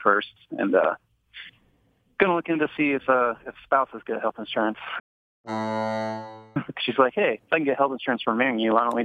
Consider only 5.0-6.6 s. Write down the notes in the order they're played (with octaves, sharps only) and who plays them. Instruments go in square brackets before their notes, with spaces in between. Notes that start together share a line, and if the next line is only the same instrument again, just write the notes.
[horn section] A2